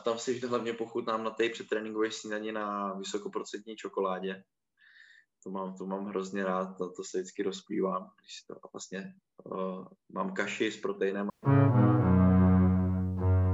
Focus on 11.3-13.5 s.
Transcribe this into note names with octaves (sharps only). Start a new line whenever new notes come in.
A2 C#3
G#2 B2
F#2
F#2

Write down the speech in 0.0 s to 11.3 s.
tam si hlavně pochutnám na té přetréninkové snídani na vysokoprocentní čokoládě. To mám, to mám hrozně rád, to, to se vždycky rozplývám. Když to, a vlastně uh, mám kaši s proteinem